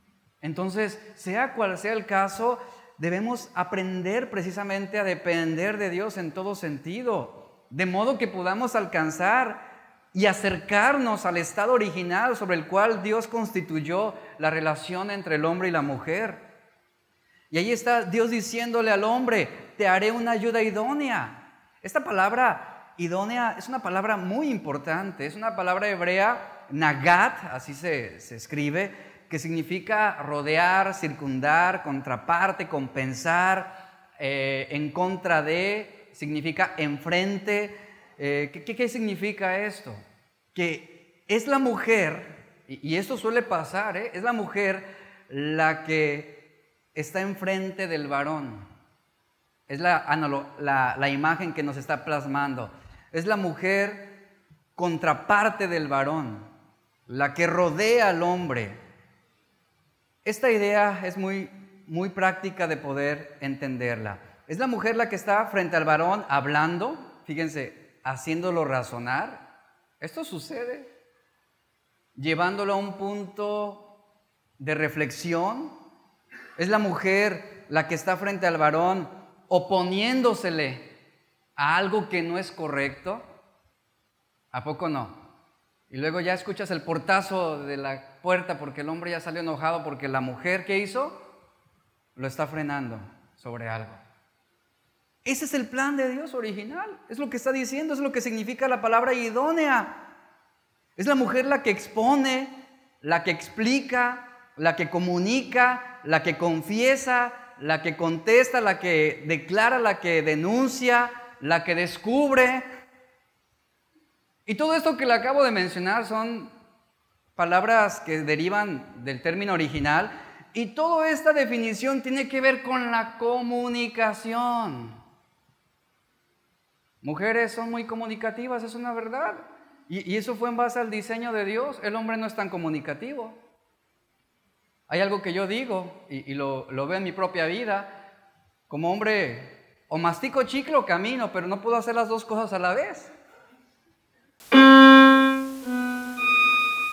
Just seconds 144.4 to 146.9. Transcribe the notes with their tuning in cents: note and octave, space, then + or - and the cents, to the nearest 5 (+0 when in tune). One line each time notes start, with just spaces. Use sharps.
C4 +40
B3 +10
D#6 -10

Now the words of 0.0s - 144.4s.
Entonces, sea cual sea el caso, debemos aprender precisamente a depender de Dios en todo sentido de modo que podamos alcanzar y acercarnos al estado original sobre el cual Dios constituyó la relación entre el hombre y la mujer. Y ahí está Dios diciéndole al hombre, te haré una ayuda idónea. Esta palabra idónea es una palabra muy importante, es una palabra hebrea, nagat, así se, escribe, que significa rodear, circundar, contraparte, compensar, eh, en contra de, significa enfrente. Eh, ¿qué, significa esto? Que es la mujer, y, esto suele pasar, ¿eh? es la mujer la que está enfrente del varón. Es la, la, la imagen que nos está plasmando. Es la mujer contraparte del varón, la que rodea al hombre. Esta idea es muy, muy práctica de poder entenderla. Es la mujer la que está frente al varón hablando, fíjense, haciéndolo razonar. Esto sucede, llevándolo a un punto de reflexión. Es la mujer la que está frente al varón oponiéndosele a algo que no es correcto. ¿A poco no? Y luego ya escuchas el portazo de la puerta porque el hombre ya salió enojado porque la mujer que hizo lo está frenando sobre algo. Ese es el plan de Dios original. Es lo que está diciendo, es lo que significa la palabra idónea. Es la mujer la que expone, la que explica, la que comunica, la que confiesa, la que contesta, la que declara, la que denuncia, la que descubre. Y todo esto que le acabo de mencionar son palabras que derivan del término original y toda esta definición tiene que ver con la comunicación. Mujeres son muy comunicativas, es una verdad. Y, eso fue en base al diseño de Dios. El hombre no es tan comunicativo. Hay algo que yo digo y, lo, veo en mi propia vida. Como hombre, o mastico chicle o camino, pero no puedo hacer las dos cosas a la vez.